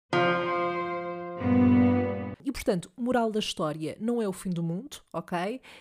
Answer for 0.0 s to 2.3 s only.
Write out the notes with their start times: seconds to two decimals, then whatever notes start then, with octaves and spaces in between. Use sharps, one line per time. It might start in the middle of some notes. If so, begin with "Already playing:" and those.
0.13 F3 C5
1.38 G2 A#2 B3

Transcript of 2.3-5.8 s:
E portanto, moral da história, não é o fim do mundo, ok?